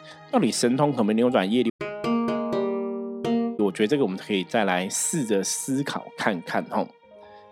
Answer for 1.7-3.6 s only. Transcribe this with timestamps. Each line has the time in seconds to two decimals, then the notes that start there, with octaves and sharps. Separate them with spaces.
1.81 G#3
2.04 A#3
2.28 G#3
2.53 G3
3.25 A#3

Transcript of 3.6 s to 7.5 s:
我觉得这个我们可以再来试着思考看看哈。